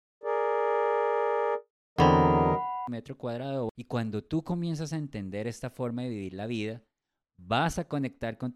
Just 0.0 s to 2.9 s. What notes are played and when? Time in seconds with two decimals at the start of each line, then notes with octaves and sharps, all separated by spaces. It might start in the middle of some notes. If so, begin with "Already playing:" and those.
0.24 G#4 A#4 D5
1.98 E2 D3 F#3 C4 A#4 D#5 F#5 B5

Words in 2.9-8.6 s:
metro cuadrado. Y cuando tú comienzas a entender esta forma de vivir la vida, vas a conectar con